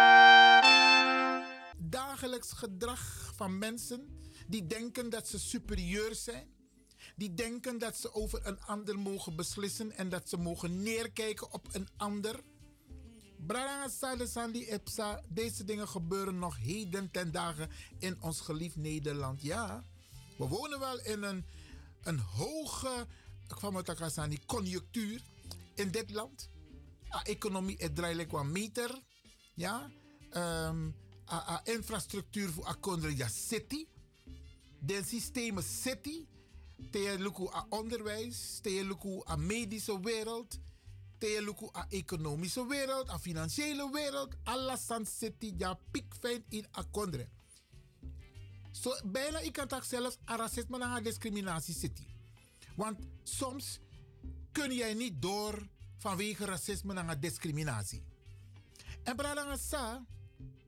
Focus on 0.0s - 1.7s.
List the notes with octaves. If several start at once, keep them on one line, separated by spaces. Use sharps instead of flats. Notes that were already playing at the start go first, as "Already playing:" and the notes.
Already playing: A#3 F4 G5
C4 F4 A5